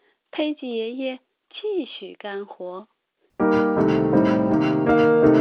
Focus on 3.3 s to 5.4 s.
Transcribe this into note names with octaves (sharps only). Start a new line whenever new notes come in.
G3 A#3 D#4 G4 A#4
C2 C3 D#3 A3
A2 G3 C4 D#4
C3 D#3 A#3
D#3 A#3 D#4 A#4 F5
C3 D#3 A3 D#4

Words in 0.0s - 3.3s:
佩吉爷爷继续干活，